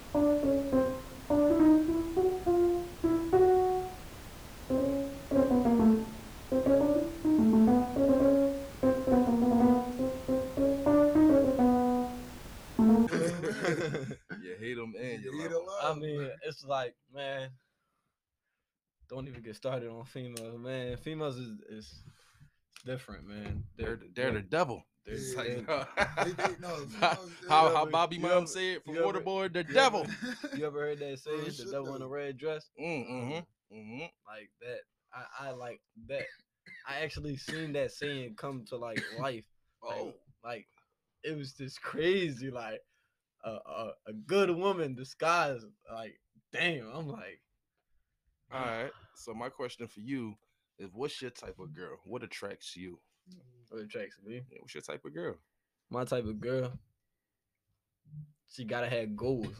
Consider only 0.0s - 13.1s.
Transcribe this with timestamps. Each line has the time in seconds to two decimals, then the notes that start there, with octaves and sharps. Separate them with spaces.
0.15 D4
0.43 C#4
0.73 C4
1.30 D4
1.50 E4
1.59 D#4
1.88 E4
2.17 F#4
2.46 F4
3.04 E4
3.33 F#4
4.70 C4
4.78 C#4
5.31 C#4
5.36 C4
5.51 B3
5.65 A#3
5.79 A3
6.52 C4
6.66 C#4
6.81 D4
6.95 E4
7.25 D#4
7.38 A3
7.53 A3
7.67 B3
7.96 C#4
8.08 C4
8.20 C#4
8.83 C4
9.07 C4
9.12 B3
9.27 A#3
9.42 B3
9.51 A#3
9.60 B3
9.99 C4
10.28 C4
10.57 C#4
10.86 D4
11.15 D#4
11.29 C#4
11.44 C4
11.59 B3
12.79 A3
12.89 A#3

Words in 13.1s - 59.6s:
them. you hate them and you You love hate 'em. 'em I mean, it's like, man, don't even get started on females, man. Females is, is different, man. They're they're the devil. they're- Yeah. like, They- they- no, how, how, how Bobby ever- Mom you say from ever- Waterboy, the you devil. You ever heard that saying, Real the shit, devil in a red dress? Mm, mm-hmm, mm-hmm. Like that. I, I like that. I actually seen that saying come to like life. Oh, like it was just crazy. Like a, a, a good woman disguised. Like damn, I'm like all right. So my question for you is, what's your type of girl? What attracts you? what attracts me. Yeah, what's your type of girl? My type of girl. She gotta have goals.